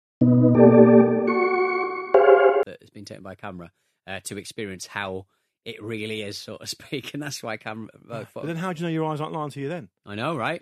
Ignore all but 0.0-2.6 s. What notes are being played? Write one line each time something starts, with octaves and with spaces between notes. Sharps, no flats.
B2 B3 D#4
A#3 G4 A4 D5
F#4 C#6
G4 G#4 C5 C#5 F5